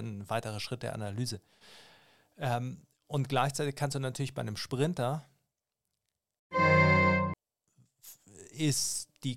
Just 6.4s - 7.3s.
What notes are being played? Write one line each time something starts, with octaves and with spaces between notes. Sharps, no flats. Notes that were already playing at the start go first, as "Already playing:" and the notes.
F#2 D#3 F#3 C5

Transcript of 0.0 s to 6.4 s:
ein weiterer Schritt der Analyse. Ähm, und gleichzeitig kannst du natürlich bei einem Sprinter